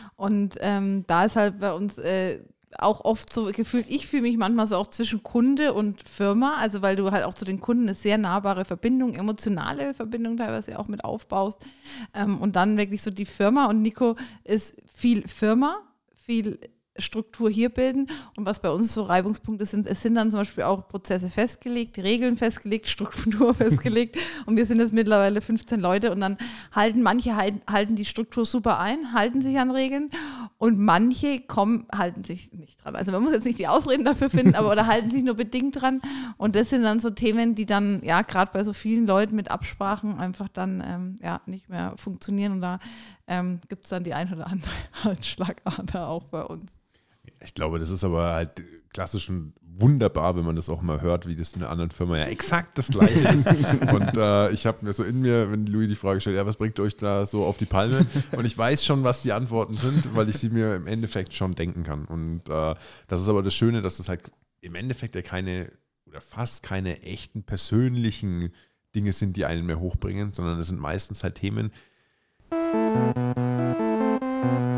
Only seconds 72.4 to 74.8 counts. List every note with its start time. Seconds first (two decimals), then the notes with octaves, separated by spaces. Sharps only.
72.52 E4
72.74 A3
72.95 B2
73.16 B2
73.36 B2
73.59 E4
73.79 A3
74.00 C4
74.22 C4
74.43 B2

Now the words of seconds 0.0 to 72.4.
Und ähm, da ist halt bei uns äh, auch oft so gefühlt, ich fühle mich manchmal so auch zwischen Kunde und Firma, also weil du halt auch zu den Kunden eine sehr nahbare Verbindung, emotionale Verbindung teilweise auch mit aufbaust. Ähm, und dann wirklich so die Firma und Nico ist viel Firma, viel Struktur hier bilden. Und was bei uns so Reibungspunkte sind, es sind dann zum Beispiel auch Prozesse festgelegt, Regeln festgelegt, Struktur festgelegt. Und wir sind jetzt mittlerweile 15 Leute und dann halten manche halt- halten die Struktur super ein, halten sich an Regeln und manche kommen, halten sich nicht dran. Also man muss jetzt nicht die Ausreden dafür finden, aber oder halten sich nur bedingt dran. Und das sind dann so Themen, die dann, ja, gerade bei so vielen Leuten mit Absprachen einfach dann ähm, ja, nicht mehr funktionieren. Und da ähm, gibt es dann die ein oder andere Halsschlagader auch bei uns. Ich glaube, das ist aber halt klassisch und wunderbar, wenn man das auch mal hört, wie das in einer anderen Firma ja exakt das gleiche ist. Und äh, ich habe mir so in mir, wenn Louis die Frage stellt, ja, was bringt euch da so auf die Palme? Und ich weiß schon, was die Antworten sind, weil ich sie mir im Endeffekt schon denken kann. Und äh, das ist aber das Schöne, dass das halt im Endeffekt ja keine oder fast keine echten persönlichen Dinge sind, die einen mehr hochbringen, sondern das sind meistens halt Themen,